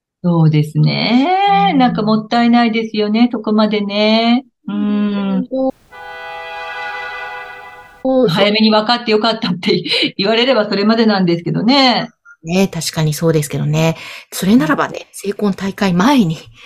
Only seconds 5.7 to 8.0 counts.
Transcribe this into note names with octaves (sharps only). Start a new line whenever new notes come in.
G4 G#4 B4 E5 F#5 G#5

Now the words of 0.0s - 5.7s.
そうですね。なんかもったいないですよね、そこまでね。うん。